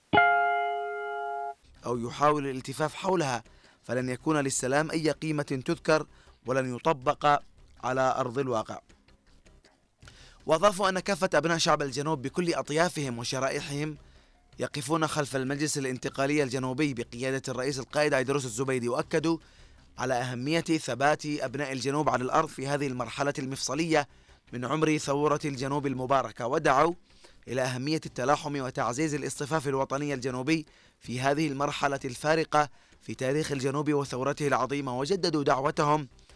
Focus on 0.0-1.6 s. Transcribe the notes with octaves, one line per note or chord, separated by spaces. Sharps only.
G#4 F5